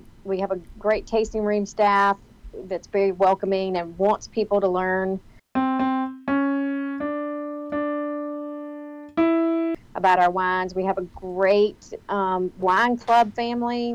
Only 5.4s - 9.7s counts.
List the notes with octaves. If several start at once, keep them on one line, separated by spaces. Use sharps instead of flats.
C4
C4
C#4
D4
D4
E4